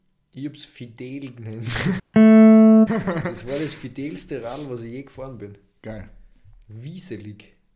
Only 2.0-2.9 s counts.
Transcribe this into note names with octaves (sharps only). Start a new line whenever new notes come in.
A3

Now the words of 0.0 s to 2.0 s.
ich habe es Fidel genannt.